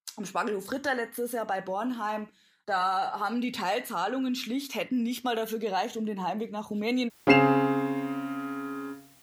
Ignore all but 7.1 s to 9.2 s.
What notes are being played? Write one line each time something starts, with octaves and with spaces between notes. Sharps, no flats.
C#3 C4 G#4 C7 E7 F7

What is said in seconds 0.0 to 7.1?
im Spargelhof Ritter letztes Jahr bei Bornheim da haben die Teilzahlungen schlicht, hätten nicht mal dafür gereicht, um den Heimweg nach Rumänien